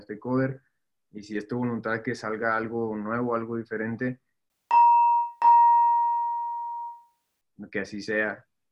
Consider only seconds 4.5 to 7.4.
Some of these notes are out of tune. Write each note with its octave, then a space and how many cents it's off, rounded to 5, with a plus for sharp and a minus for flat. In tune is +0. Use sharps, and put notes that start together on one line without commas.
A#5 +25
A#5 +20